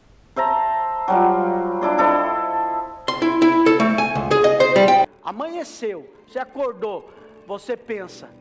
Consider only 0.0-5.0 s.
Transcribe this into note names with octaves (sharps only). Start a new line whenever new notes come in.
C5 E5 A5 A#5
F#3 G3 F4
D4 E4 D5 C6
E4 A4 C5 D#5
C6
E4
E4
A4
A3
G#5
C#2
G#4
D#5
C5
G3
G5